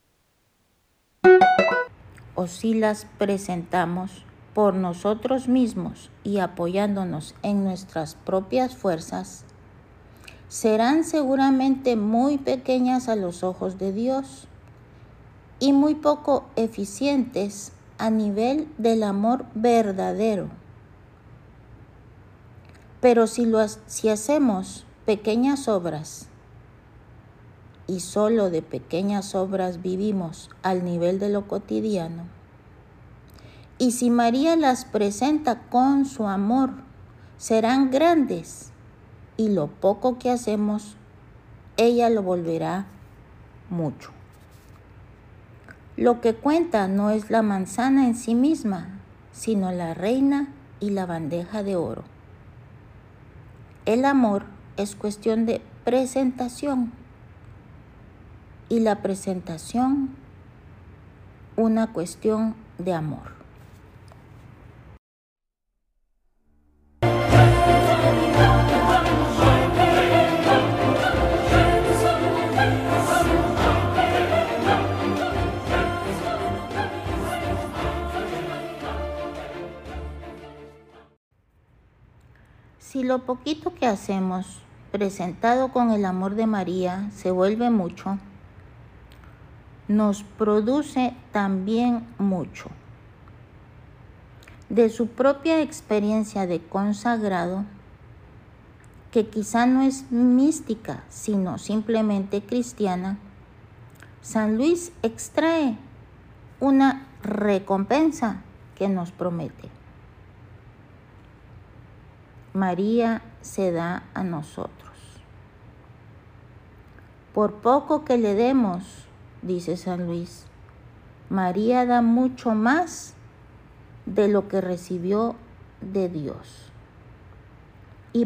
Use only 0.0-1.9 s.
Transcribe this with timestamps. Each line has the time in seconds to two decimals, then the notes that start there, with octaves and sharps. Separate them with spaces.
1.24 F#4
1.41 F#5
1.59 E5
1.71 B4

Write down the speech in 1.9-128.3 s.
o si las presentamos por nosotros mismos y apoyándonos en nuestras propias fuerzas, serán seguramente muy pequeñas a los ojos de Dios y muy poco eficientes a nivel del amor verdadero. Pero si, lo, si hacemos pequeñas obras y solo de pequeñas obras vivimos al nivel de lo cotidiano, y si María las presenta con su amor, serán grandes y lo poco que hacemos, ella lo volverá mucho. Lo que cuenta no es la manzana en sí misma, sino la reina y la bandeja de oro. El amor es cuestión de presentación y la presentación una cuestión de amor. Lo poquito que hacemos, presentado con el amor de María, se vuelve mucho, nos produce también mucho. De su propia experiencia de consagrado, que quizá no es mística, sino simplemente cristiana, San Luis extrae una recompensa que nos promete. María se da a nosotros. Por poco que le demos, dice San Luis, María da mucho más de lo que recibió de Dios. Y